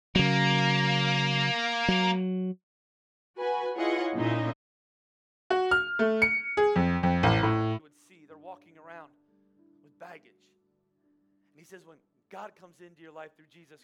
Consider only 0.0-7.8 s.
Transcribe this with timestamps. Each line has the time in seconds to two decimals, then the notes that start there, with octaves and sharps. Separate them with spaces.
0.16 C#3 F#3 A#3
1.88 F#3
3.40 F#4 B4 G#5
3.76 E4 F4 G#4 C#5 D#5 F#5
4.15 A#2 C#4 D#4 E4 D#5 E5
5.50 F#4
5.71 F6
5.99 A3
6.22 C#7
6.57 G#4
6.76 F2
7.03 F2
7.23 A1
7.43 A2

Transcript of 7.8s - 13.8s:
would see they're walking around with baggage. And he says, when God comes into your life through Jesus